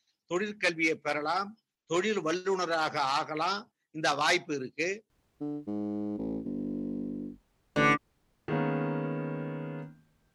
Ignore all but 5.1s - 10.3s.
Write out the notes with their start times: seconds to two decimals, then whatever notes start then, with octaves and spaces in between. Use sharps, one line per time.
5.41 D3
5.67 G#2
6.18 A1
6.45 G1
7.76 A1 D3
8.48 D#3 G#3 A#3 B3 C#4